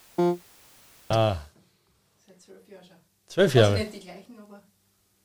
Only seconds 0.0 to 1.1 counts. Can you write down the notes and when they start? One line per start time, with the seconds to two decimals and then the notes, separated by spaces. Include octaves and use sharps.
0.18 F3